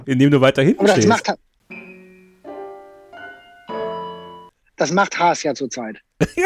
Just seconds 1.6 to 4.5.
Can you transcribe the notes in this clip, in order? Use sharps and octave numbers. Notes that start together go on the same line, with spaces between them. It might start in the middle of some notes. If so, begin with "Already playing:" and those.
F#3 D7 D#7
D4 F4 G4
F5 F#6
F2 A3 C#5 D5 B5